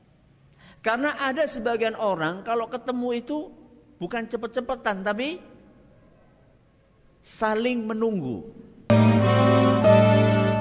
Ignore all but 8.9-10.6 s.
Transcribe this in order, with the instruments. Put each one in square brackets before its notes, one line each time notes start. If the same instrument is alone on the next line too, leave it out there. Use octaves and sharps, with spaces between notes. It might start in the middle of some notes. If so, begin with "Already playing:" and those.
Already playing: [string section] A2 G3 A#3 D#4 [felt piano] D5
[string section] A2 G3 C4 F#4
[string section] A2 G3 D4 A4 [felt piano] D#5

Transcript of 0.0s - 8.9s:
Karena ada sebagian orang kalau ketemu itu bukan cepet-cepetan tapi saling menunggu